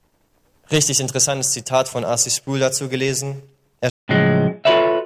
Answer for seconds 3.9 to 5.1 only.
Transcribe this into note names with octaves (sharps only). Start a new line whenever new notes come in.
A2 C#3 F3 F#3 G#3
F4 F#4 A4 B4 C#5 E5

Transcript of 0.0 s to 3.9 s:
richtig interessantes Zitat von Arcis Sproul dazu gelesen. Er